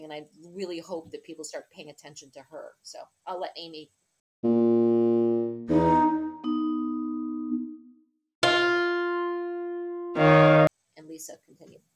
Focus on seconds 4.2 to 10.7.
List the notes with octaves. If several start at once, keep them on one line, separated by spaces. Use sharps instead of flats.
A#2
E2 D#4
B3 D#4
F4
D#3 C#5 F5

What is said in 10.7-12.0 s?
and Lisa continue.